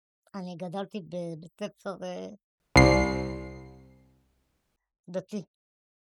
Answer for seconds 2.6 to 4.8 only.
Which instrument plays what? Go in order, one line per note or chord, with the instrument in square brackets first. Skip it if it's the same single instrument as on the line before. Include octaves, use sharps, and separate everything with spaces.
[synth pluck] C2 C7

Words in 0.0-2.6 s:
אני גדלתי בבית ספר אה,